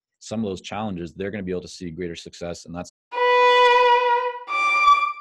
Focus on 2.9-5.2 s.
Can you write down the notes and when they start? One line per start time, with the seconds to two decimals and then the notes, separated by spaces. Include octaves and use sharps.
3.16 B4
4.50 D6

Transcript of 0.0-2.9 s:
some of those challenges, they're going to be able to see greater success, and that's